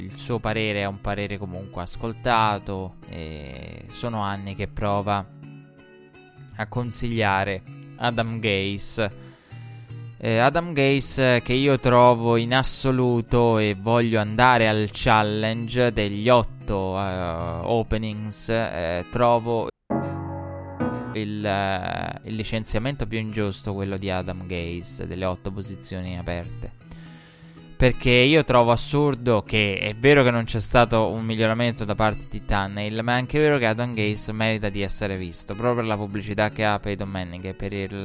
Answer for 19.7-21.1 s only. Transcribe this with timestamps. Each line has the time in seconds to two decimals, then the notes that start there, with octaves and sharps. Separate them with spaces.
19.90 F#1 F#2 C#3 E3 C#4
20.80 B1 A#2 B3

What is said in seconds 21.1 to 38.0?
il, uh, il, licenziamento più ingiusto quello di Adam Gaze delle otto posizioni aperte. Perché io trovo assurdo che è vero che non c'è stato un miglioramento da parte di Tannehill, ma è anche vero che Adam Gaze merita di essere visto proprio per la pubblicità che ha Peyton Manning e per il,